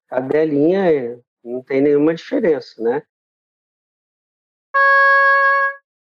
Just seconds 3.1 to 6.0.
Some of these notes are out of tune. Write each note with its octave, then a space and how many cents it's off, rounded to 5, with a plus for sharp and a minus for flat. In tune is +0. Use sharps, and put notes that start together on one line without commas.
C#5 -10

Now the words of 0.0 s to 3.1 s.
cadelinha, não tem nenhuma diferença, né?